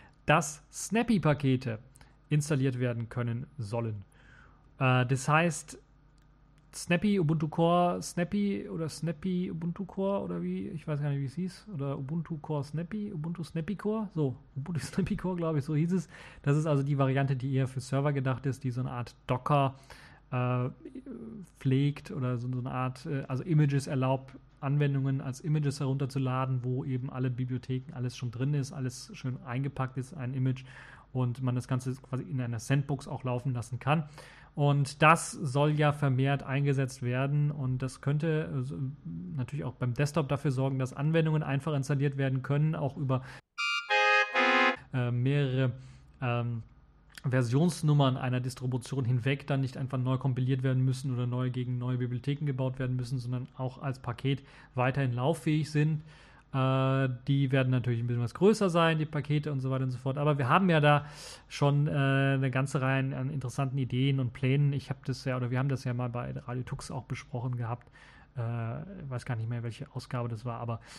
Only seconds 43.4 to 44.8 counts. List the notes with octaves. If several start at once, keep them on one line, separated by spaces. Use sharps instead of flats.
D6 D#6 F6
G#4 C5 D#5 G#5
B3 C4 F4 G#4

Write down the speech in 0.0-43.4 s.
dass Snappy-Pakete installiert werden können sollen. Äh, das heißt, Snappy, Ubuntu Core Snappy oder Snappy Ubuntu Core oder wie, ich weiß gar nicht, wie es hieß, oder Ubuntu Core Snappy, Ubuntu Snappy Core, so, Ubuntu Snappy Core, glaube ich, so hieß es. Das ist also die Variante, die eher für Server gedacht ist, die so eine Art Docker äh, pflegt oder so, eine Art, äh, also Images erlaubt, Anwendungen als Images herunterzuladen, wo eben alle Bibliotheken, alles schon drin ist, alles schön eingepackt ist, ein Image und man das Ganze quasi in einer Sandbox auch laufen lassen kann. Und das soll ja vermehrt eingesetzt werden und das könnte also, natürlich auch beim Desktop dafür sorgen, dass Anwendungen einfach installiert werden können, auch über